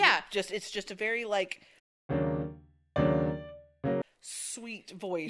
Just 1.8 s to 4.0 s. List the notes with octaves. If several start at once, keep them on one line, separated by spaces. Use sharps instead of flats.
D#2 C#3 F#3 A#3 D4
D#2 C#3 F#3 A#3 D4 D5
C#3 F#3 A#3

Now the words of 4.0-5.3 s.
sweet voice.